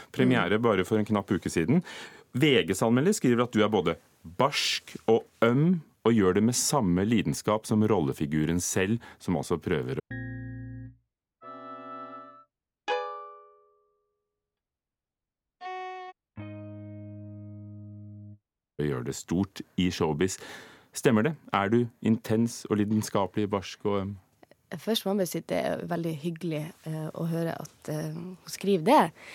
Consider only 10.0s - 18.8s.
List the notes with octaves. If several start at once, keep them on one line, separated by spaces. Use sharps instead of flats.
A#1 A#2 C4 G#6 A#6
B2 C4 C#4 D5 E5 E6
G#4 B4 D5
F#4
G#2 D#4 D#5